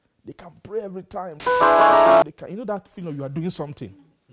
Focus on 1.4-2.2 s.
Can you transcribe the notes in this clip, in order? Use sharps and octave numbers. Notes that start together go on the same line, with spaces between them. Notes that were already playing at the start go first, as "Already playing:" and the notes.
B4
D4 E4 G#4 C5
G#3 A3 C#5
D4 A#5
F3 A3 C#4 G#5